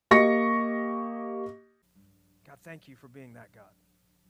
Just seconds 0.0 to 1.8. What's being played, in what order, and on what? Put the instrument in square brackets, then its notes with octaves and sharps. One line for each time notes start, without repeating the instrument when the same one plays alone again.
[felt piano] A#3 G4 D#5 C#6 A#6 C#7